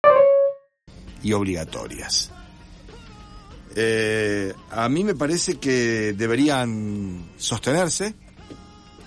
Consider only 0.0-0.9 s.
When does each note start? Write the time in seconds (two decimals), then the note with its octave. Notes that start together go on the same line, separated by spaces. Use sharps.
0.04 D5
0.10 C5
0.16 C#5